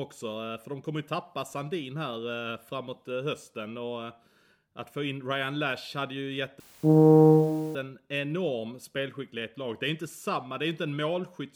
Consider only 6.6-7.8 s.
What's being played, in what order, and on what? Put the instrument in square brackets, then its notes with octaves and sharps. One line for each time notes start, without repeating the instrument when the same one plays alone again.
[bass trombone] D#3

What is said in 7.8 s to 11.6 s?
en enorm spelskicklighet laget. Det är inte samma, det är inte en målskytt